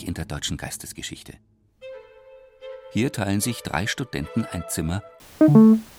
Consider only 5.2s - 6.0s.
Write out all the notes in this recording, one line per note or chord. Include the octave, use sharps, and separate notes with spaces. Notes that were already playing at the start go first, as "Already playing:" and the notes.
D#4
D3
A3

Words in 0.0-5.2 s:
in der deutschen Geistesgeschichte. Hier teilen sich drei Studenten ein Zimmer,